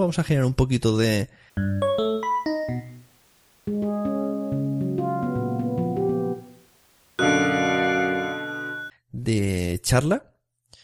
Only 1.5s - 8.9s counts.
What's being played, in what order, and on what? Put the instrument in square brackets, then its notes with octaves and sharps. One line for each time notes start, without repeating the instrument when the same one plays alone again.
[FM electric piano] G2
C#5
A3
B5
D#4
B2
[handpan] G#3
G#4
C#4
C#3
F#3
F4
B3
A#2
B3
F3
G4
B3
[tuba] F#2 [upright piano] B2 D3 [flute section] D5 F5 F#5 [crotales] F#6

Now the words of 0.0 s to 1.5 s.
Vamos a generar un poquito de,